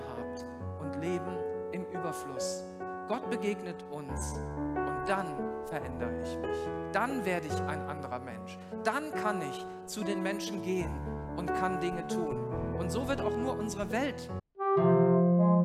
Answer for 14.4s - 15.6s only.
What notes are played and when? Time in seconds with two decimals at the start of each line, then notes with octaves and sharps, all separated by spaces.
14.57 G4
14.77 C3 F3
15.37 G#3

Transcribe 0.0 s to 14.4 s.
habt und Leben im Überfluss. Gott begegnet uns und dann verändere ich mich. Dann werde ich ein anderer Mensch. Dann kann ich zu den Menschen gehen und kann Dinge tun. Und so wird auch nur unsere Welt